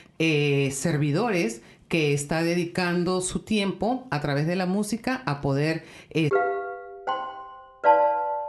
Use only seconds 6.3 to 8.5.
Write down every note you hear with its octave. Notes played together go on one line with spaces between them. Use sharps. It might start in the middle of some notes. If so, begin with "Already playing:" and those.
G4 B4 F5
C5 G5 C6
B4 D5 F5 A5 C6